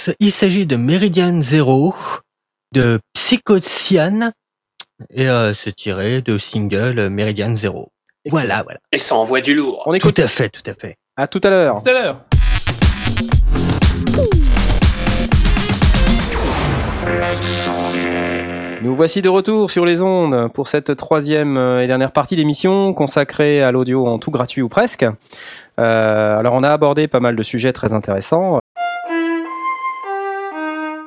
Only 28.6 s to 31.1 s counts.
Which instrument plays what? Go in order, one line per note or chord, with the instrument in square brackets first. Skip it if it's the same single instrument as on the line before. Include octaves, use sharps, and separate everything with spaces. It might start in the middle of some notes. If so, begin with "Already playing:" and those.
[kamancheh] F5
E4
C6
G4
D#4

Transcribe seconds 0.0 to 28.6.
il s'agit de Meridian Zero, de Psychocian, et euh, c'est tiré de single euh, Meridian Zero. Voilà, voilà. Et ça envoie du lourd. On Tout écoute. à fait, tout à fait. À tout à l'heure. Tout à l'heure. Nous voici de retour sur les ondes pour cette troisième euh, et dernière partie d'émission consacrée à l'audio en tout gratuit ou presque. Euh, alors on a abordé pas mal de sujets très intéressants.